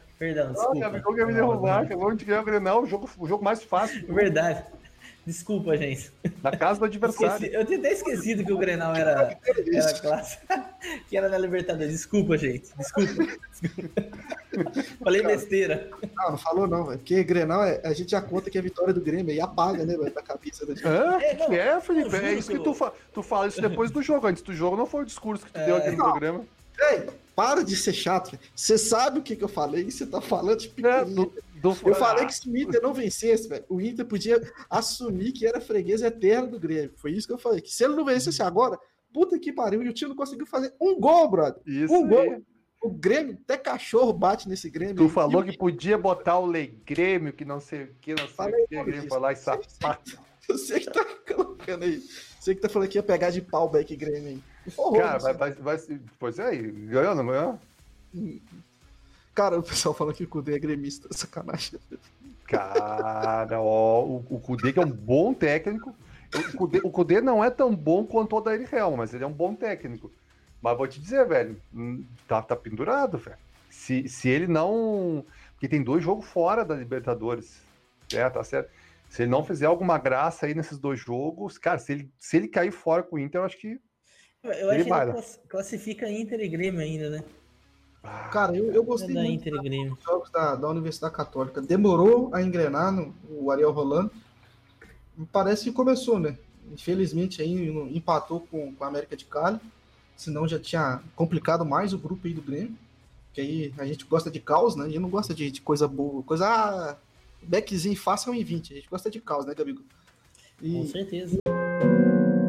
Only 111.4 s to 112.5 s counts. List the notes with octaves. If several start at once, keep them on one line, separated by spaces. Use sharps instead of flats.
F3 G#4 C5
D#3 F#3 A#3 B3 B4 C#5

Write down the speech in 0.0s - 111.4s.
perdão, desculpa. Ah, Gabigol quer me derrubar, acabou de ganhar o Grenal, o jogo, o jogo mais fácil. Verdade. Desculpa, gente. Na casa do adversário. Esqueci, eu tinha até esquecido que o Grenal era, era classe. que era na Libertadores. Desculpa, gente. Desculpa. Falei besteira. Não, não falou não, velho. Porque Grenal, é, a gente já conta que é a vitória do Grêmio e apaga, né, velho, da cabeça da gente. É, não, é Felipe. É isso que tu, fa tu fala isso depois do jogo. Antes do jogo não foi o discurso que tu é, deu aqui no não. programa. Ei, para de ser chato. Você sabe o que, que eu falei você tá falando de é, do, do, Eu falei que se o Inter não vencesse, velho, o Inter podia assumir que era freguês eterno do Grêmio. Foi isso que eu falei. Que se ele não vencesse agora, puta que pariu, e o time não conseguiu fazer um gol, brother. Isso um gol. O Grêmio, até cachorro bate nesse Grêmio. Tu falou que podia botar o Lei Grêmio, que não sei o que, não sei Falei, o que, Grêmio lá e sapato. Sei que tá colocando aí. Você que tá falando que ia pegar de pau Beck Grêmio aí. Cara, vai, vai, vai, Pois é, ganhou, não ganhou? Cara, o pessoal fala que o Kudê é gremista, sacanagem. Cara, ó, o, o Kudê que é um bom técnico. O Kudê, o Kudê não é tão bom quanto o Adair Real, mas ele é um bom técnico. Mas vou te dizer, velho, hum, tá, tá pendurado, velho. Se, se ele não. Porque tem dois jogos fora da Libertadores. É, tá certo. Se ele não fizer alguma graça aí nesses dois jogos, cara, se ele, se ele cair fora com o Inter, eu acho que. Eu acho que ele né? classifica Inter e Grêmio ainda, né? Ah, cara, eu, eu gostei da muito dos jogos da, da Universidade Católica. Demorou a engrenar no, o Ariel Rolando. Parece que começou, né? Infelizmente aí empatou com, com a América de Cali. Senão já tinha complicado mais o grupo aí do Grêmio. Que aí a gente gosta de caos, né? A gente não gosta de, de coisa boa. Coisa. Ah, backzinho fácil em 20. A gente gosta de caos, né, Gabigo? E, com certeza.